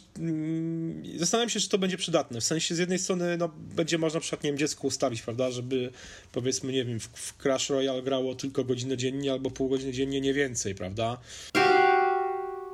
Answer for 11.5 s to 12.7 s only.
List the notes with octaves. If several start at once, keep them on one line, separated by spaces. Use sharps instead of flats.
F#4 G4 F5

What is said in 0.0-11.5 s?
Mm, zastanawiam się, czy to będzie przydatne. W sensie z jednej strony no, będzie można na przykład, nie wiem, dziecku ustawić, prawda, żeby powiedzmy, nie wiem, w, Crash Royale grało tylko godzinę dziennie albo pół godziny dziennie, nie więcej, prawda.